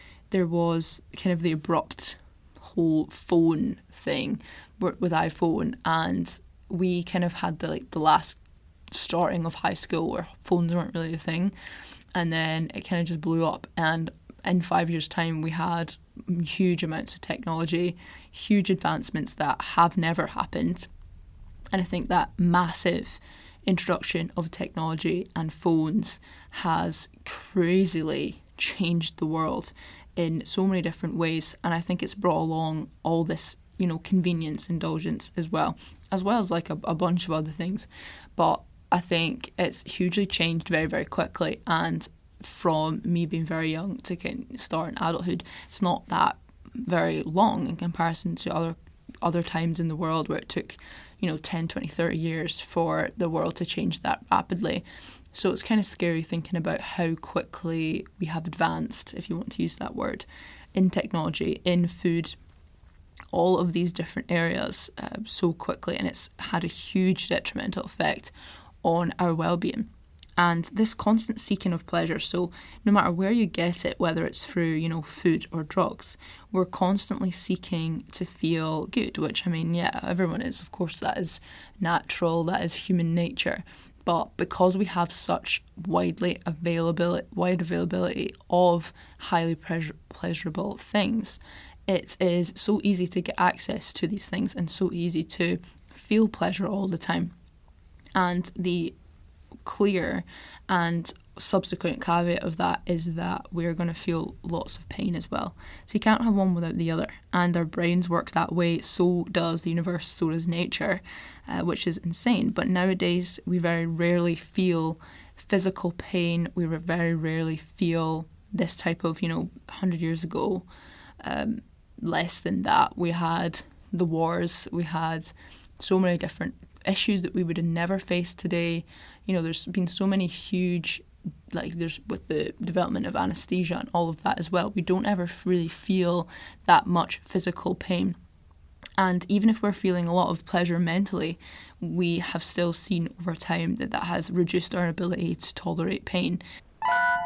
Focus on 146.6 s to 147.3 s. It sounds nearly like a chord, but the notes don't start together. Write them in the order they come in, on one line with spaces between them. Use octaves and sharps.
A5 B5 F5 F#6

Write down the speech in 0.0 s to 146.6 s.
there was kind of the abrupt whole phone thing with iPhone and we kind of had the like the last starting of high school where phones weren't really a thing and then it kind of just blew up and in 5 years time we had huge amounts of technology, huge advancements that have never happened. And I think that massive introduction of technology and phones has crazily changed the world in so many different ways. And I think it's brought along all this, you know, convenience, indulgence as well, as well as like a, a bunch of other things. But I think it's hugely changed very, very quickly. And from me being very young to start in adulthood, it's not that very long in comparison to other other times in the world where it took, you know, 10, 20, 30 years for the world to change that rapidly. So it's kind of scary thinking about how quickly we have advanced, if you want to use that word, in technology, in food, all of these different areas uh, so quickly, and it's had a huge detrimental effect on our well-being and this constant seeking of pleasure so no matter where you get it whether it's through you know food or drugs we're constantly seeking to feel good which i mean yeah everyone is of course that is natural that is human nature. But because we have such widely availability wide availability of highly pleasurable things it is so easy to get access to these things and so easy to feel pleasure all the time. And the clear and subsequent caveat of that is that we're going to feel lots of pain as well. So you can't have one without the other. And our brains work that way, so does the universe, so does nature, uh, which is insane. But nowadays, we very rarely feel physical pain. We very rarely feel this type of, you know, 100 years ago, um, less than that. We had the wars, we had so many different issues that we would have never faced today. You know, there's been so many huge like there's with the development of anesthesia and all of that as well we don't ever really feel that much physical pain and even if we're feeling a lot of pleasure mentally, we have still seen over time that that has reduced our ability to tolerate pain,